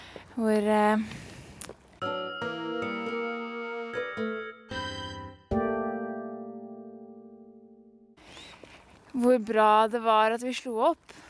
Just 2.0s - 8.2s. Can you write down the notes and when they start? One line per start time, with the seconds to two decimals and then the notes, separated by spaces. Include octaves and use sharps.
2.02 F#3 B3 D4 E6 F6
2.41 E3 A#3
2.82 G3 D#6 C#7
3.06 G4 A#4
3.93 G4 B4 D5 F6 G#6 A#6
4.17 A3
4.71 E2 G2 C4 B5 G6
5.51 A3 A#3 G4 D5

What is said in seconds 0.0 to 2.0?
hvor uh,